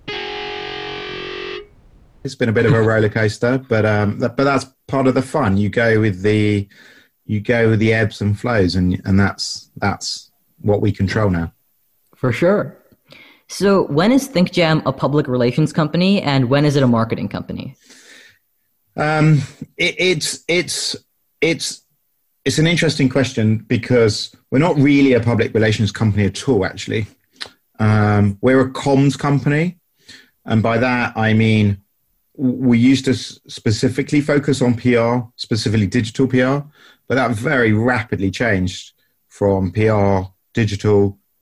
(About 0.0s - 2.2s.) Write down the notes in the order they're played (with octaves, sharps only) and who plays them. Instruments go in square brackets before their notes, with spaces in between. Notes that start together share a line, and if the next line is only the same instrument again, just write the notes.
[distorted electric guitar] F#4 G#4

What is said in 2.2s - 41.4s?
It's been a bit of a roller coaster, but um, but that's part of the fun. You go with the you go with the ebbs and flows, and and that's that's what we control now. For sure. So, when is ThinkJam a public relations company, and when is it a marketing company? Um, it, it's it's it's it's an interesting question because we're not really a public relations company at all. Actually, um, we're a comms company, and by that I mean we used to specifically focus on PR, specifically digital PR, but that very rapidly changed from PR, digital,